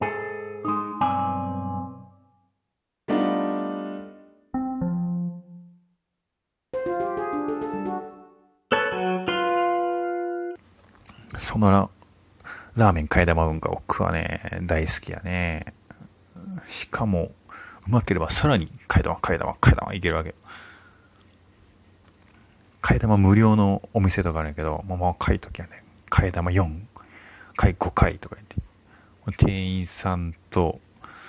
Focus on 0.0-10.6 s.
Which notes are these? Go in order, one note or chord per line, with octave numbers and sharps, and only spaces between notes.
G#2 G#4 A4
G#3 D#4
B1 G2 C4 D5 G#5
G3 A3 B3 D4 D#4 F4
C4
F3
C5
F4
G4
G#4
D4
A4
A4
G3
F#4
A4 B4 C#5 A5
F#3 F#4
F4 B4 F5 C6